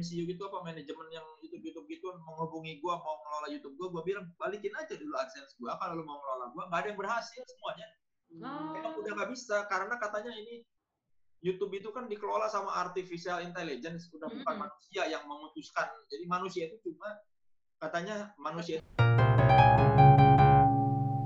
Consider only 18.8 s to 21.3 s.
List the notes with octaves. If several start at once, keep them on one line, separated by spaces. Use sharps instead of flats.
A#2 A#4
C2 C5
C2 C#5
G5
A#2 G#5
C#2 G#5
C#3 G5
C#2 G5
C#2 G5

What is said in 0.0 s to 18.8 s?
MCU gitu apa manajemen yang YouTube YouTube gitu menghubungi gua mau ngelola YouTube gua gua bilang balikin aja dulu AdSense gua kalau lu mau ngelola gua nggak ada yang berhasil semuanya Oh. emang udah nggak bisa karena katanya ini YouTube itu kan dikelola sama artificial intelligence udah bukan Mm-mm. manusia yang memutuskan jadi manusia itu cuma katanya manusia